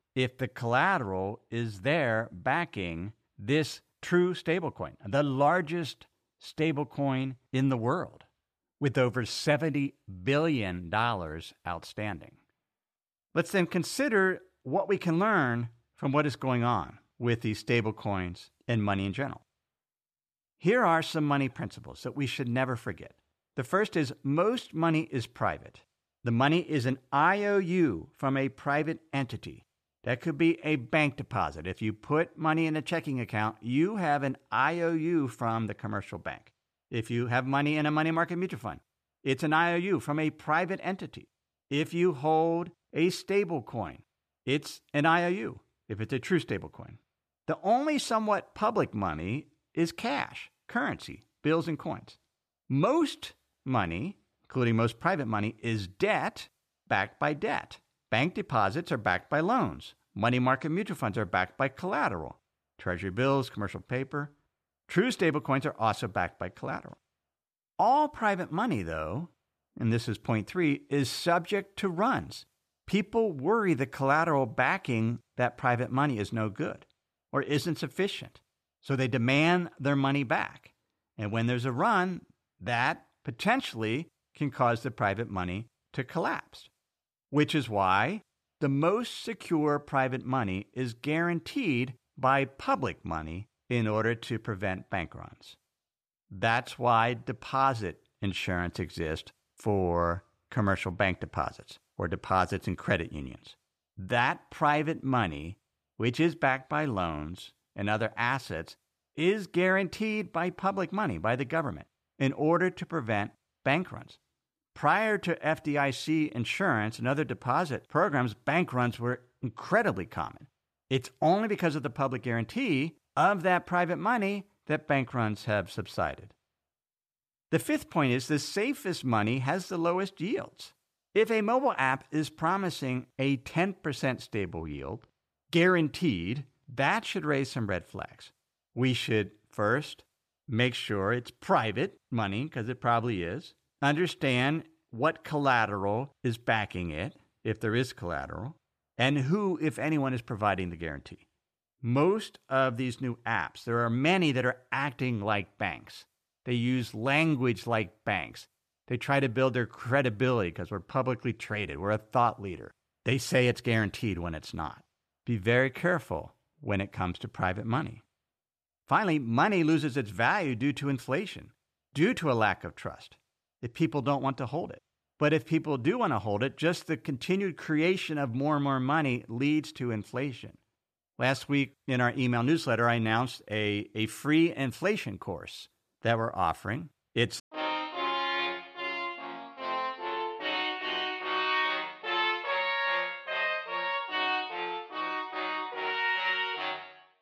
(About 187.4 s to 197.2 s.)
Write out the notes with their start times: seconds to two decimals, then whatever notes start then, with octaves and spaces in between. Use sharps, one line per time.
187.51 F2 D#3 F#3 C4 D#4
187.93 D#2 C#3 F#3 C#4 F4
188.34 F#2 C#3 F3
188.75 F#2 C#3 F#3 C#4 F4
189.16 F#2 F3 A#3 C#4
189.57 F2 C3 F3 A3 C4
189.97 F#2 C#3 F#3 F4 A4
190.38 F2 C#3 F#3 D#4 F#4
190.80 F2 C3 F3 D#4 F#4
191.21 A#2 F3 D#4 F#4
191.62 D#2 D#3 F#3
192.03 A#2 F#3 F4 A4
192.44 A#2 F#3 A#4 C#5
192.85 A#2 F3
193.26 A2 F#3 C5 D#5
193.67 A#2 F3 A#4 C#5
194.08 F#2 C#3 F#3 D#4 F#4
194.49 A#2 F3 F4 A4
194.90 A#2 F3 D#4 F#4
195.31 A#2 F#3 D#4 F#4
195.72 F#2 D#3 F#3 F#4 A#4
196.13 A#2 F#3
196.54 F#2 D#3 F#3